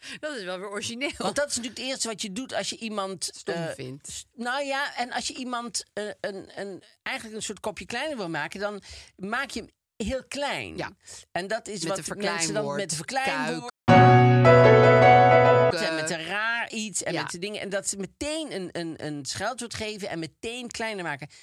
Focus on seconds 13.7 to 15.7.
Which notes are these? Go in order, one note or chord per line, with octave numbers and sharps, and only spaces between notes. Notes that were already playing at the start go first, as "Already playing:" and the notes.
B2 F#3 C#4 C#5 F#5
B4 E5
A4 C#5
B4 E5
C#5 F#5
B4 E5
B4 E5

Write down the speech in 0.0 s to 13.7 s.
Dat is wel weer origineel. Want dat is natuurlijk het eerste wat je doet als je iemand... Stom eh, vindt. Nou ja, en als je iemand een, een, eigenlijk een soort kopje kleiner wil maken... dan maak je hem heel klein. Ja. En dat is Met wat mensen dan met een verkleinwoord...